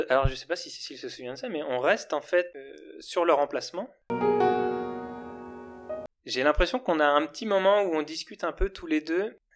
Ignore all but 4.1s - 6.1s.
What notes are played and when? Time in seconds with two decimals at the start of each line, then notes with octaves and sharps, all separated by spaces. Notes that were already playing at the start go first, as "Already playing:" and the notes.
Already playing: B2 F#3 A#3 A#4
4.21 G#4
4.40 F#4
5.89 D#5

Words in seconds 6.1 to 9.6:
J'ai l'impression qu'on a un petit moment où on discute un peu tous les deux.